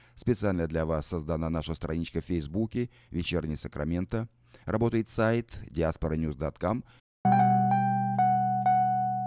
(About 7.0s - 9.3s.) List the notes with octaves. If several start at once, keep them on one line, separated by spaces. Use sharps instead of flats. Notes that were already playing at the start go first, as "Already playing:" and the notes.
B2 G3 F#5
G5
F#5
G5
F#5
F#5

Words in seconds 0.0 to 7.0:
Специально для вас создана наша страничка в Фейсбуке «Вечерний Сакраменто». Работает сайт diasporanews.com